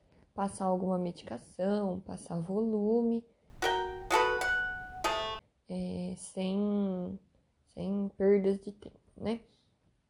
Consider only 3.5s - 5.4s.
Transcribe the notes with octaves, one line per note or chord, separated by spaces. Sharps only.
F#4 A#4 G5
G#3 F#4 A4 B4
F#5
C3 A3 G#4